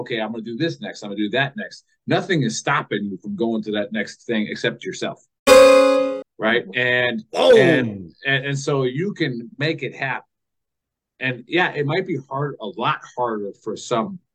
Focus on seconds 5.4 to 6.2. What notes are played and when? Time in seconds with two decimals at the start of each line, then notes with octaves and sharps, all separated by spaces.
5.47 C#4 G#4 B4 C5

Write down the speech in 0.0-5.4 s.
Okay, I'm gonna do this next. I'm gonna do that next. Nothing is stopping you from going to that next thing except yourself,